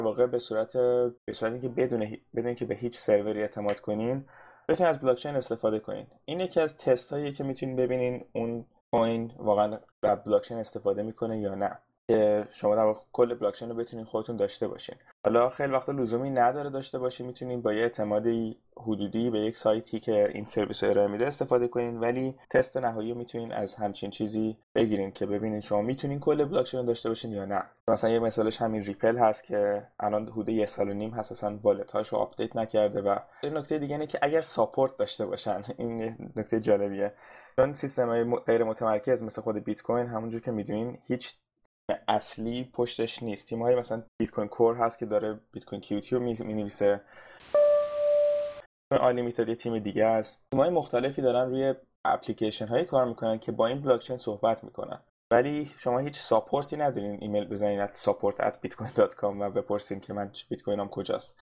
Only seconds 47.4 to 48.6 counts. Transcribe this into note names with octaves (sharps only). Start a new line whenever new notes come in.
D5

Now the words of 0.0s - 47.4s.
واقع به صورت به صورتی که بدون بدون که به هیچ سروری اعتماد کنین بتونین از بلاکچین استفاده کنین. این یکی از تست هایی که می‌تونین ببینین اون coin واقعا در بلاکچین استفاده می‌کنه یا نه. که شما در کل بلاکچین رو بتونین خودتون داشته باشین. حالا خیلی وقتا لزومی نداره داشته باشین می‌تونین با یه اعتماد حدودی به یک سایتی که این سرویس ارائه میده استفاده کنین ولی تست نهایی رو می‌تونین از همچین چیزی بگیرین که ببینین شما می‌تونین کل بلاکچین رو داشته باشین یا نه. مثلا یه مثالش همین ریپل هست که الان حدود یه سال و نیم هست اصلا wallet هاشو update نکرده و این نکته دیگه اینه که اگر support داشته باشن این نکته جالبیه. چون سیستم های غیر متمرکز مثل خود بیت کوین همونجور که می‌دونین هیچ اصلی پشتش نیست. تیم های مثلا Bitcoin Core هست که داره Bitcoin-Qt رو می نویسه